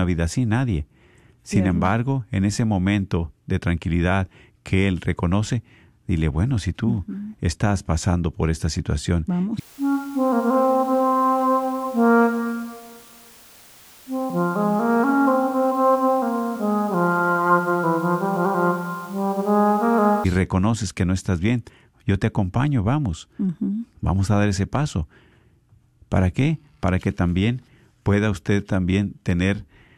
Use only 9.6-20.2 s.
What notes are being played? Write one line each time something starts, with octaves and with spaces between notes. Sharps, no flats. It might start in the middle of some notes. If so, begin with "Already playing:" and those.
C#4
C4
A#3
A#3
C4
C4
A#3
C4
F3
G#3
A#3
C#4
C4
C4
C4
C4
A#3
G#3
G3
F3
F3
E3
F3
G3
F3
G3
F3
G3
G3
G#3
A#3
G#3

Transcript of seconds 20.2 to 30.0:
y reconoces que no estás bien, yo te acompaño, vamos, vamos a dar ese paso. ¿Para qué? Para que también pueda usted también tener,